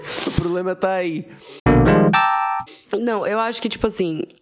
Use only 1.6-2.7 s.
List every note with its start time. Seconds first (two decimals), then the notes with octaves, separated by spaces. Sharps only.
1.66 A#1 B2 D3 A#3
1.85 D#3 F3 G3 G#3 F4
2.13 G5 A5 A#5 D6 E6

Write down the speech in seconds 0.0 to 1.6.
O problema está aí.